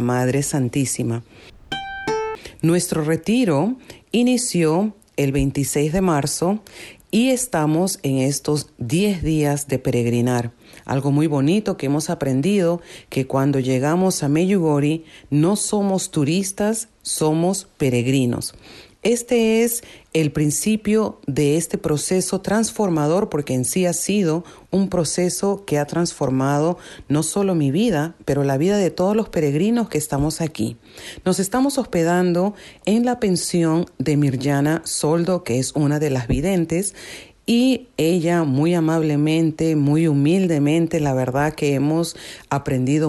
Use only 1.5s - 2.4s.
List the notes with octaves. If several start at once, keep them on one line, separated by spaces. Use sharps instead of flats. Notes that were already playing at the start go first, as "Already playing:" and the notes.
G5
A4